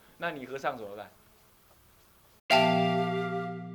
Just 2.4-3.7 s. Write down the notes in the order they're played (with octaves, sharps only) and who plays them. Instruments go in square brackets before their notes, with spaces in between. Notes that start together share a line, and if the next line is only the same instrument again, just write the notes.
[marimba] A#2 F3 B3 [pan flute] G4 [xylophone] E5 G5 A5 [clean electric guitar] F5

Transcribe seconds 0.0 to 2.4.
那你和尚怎么办？